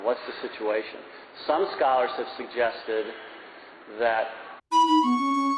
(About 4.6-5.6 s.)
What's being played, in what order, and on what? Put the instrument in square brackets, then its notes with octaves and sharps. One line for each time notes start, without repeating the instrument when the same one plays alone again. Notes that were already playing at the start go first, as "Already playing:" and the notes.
[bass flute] E4 [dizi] B5
[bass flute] D#4 [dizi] B5
[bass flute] B3 [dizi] C#6
[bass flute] C#4
C#4